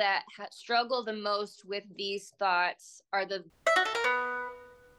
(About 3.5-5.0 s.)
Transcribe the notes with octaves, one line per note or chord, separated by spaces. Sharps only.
E5
F#4
A4
A#4
B3